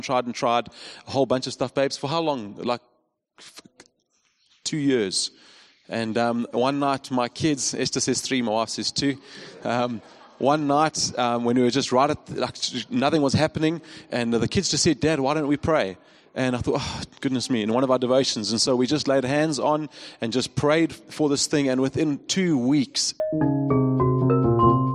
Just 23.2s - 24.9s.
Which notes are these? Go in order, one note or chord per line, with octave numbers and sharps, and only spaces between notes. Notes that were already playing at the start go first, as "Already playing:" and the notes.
Already playing: D#5
D#3
C#3 D#4
C3 G#4
C3 F#4
C3
A#4
A#2
A#2 C6
C3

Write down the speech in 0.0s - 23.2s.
tried and tried a whole bunch of stuff, babes. For how long? Like two years. And um, one night, my kids, Esther says three, my wife says two. Um, one night um, when we were just right at, like, nothing was happening, and the kids just said, Dad, why don't we pray? And I thought, oh, goodness me, in one of our devotions. And so we just laid hands on and just prayed for this thing. And within two weeks,